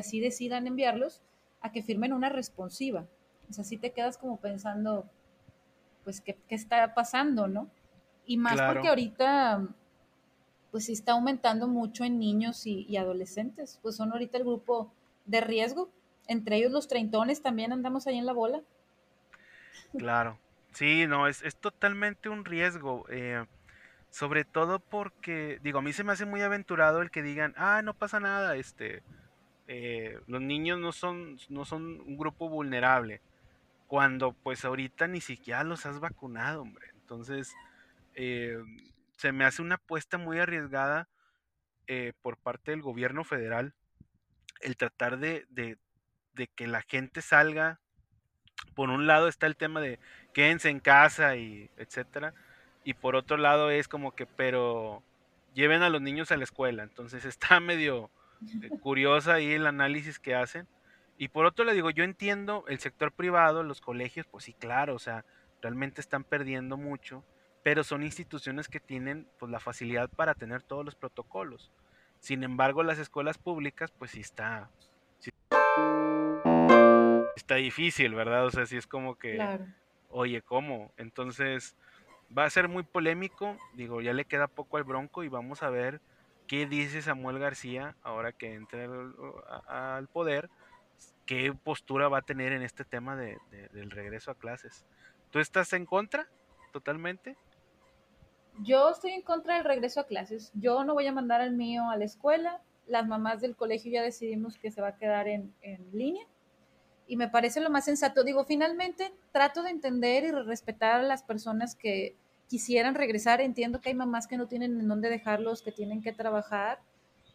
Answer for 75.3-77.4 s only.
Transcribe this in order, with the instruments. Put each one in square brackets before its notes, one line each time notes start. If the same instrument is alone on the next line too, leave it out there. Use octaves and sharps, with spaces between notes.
[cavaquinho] A4 C5 D5
[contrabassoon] D#3
E2
[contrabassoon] A#2 [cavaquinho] C5 D5 D6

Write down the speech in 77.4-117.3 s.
está difícil, ¿verdad? O sea, sí es como que Claro. Oye, ¿cómo? Entonces va a ser muy polémico. Digo, ya le queda poco al Bronco y vamos a ver qué dice Samuel García ahora que entre al, a- al poder. ¿Qué postura va a tener en este tema de, de- del regreso a clases? ¿Tú estás en contra? ¿Totalmente? Yo estoy en contra del regreso a clases. Yo no voy a mandar al mío a la escuela. Las mamás del colegio ya decidimos que se va a quedar en, en línea. Y me parece lo más sensato. Digo, finalmente trato de entender y respetar a las personas que quisieran regresar. Entiendo que hay mamás que no tienen en dónde dejarlos, que tienen que trabajar.